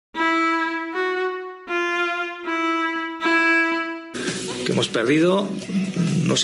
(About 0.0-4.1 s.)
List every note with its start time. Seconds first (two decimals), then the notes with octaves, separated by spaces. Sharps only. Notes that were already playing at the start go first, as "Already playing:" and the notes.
0.17 E4
0.93 F#4
1.69 F4
2.45 E4
3.21 E4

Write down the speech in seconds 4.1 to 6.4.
que hemos perdido. No es